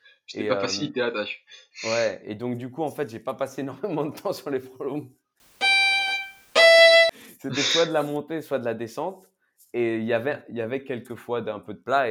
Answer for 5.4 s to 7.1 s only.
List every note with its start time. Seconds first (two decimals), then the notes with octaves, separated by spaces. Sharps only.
5.61 G5
6.55 E5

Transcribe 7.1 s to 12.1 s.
C'était soit de la montée, soit de la descente. Et il y avait, il y avait quelques fois d'un peu de plat.